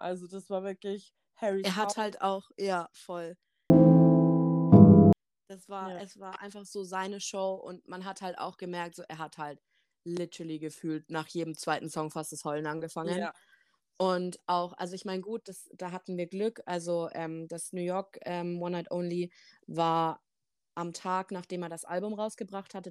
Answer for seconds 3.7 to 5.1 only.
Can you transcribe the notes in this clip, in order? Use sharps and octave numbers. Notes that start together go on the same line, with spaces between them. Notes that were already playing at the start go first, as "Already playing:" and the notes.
Already playing: E3 A3 C4 D#4
G2 E3 G#3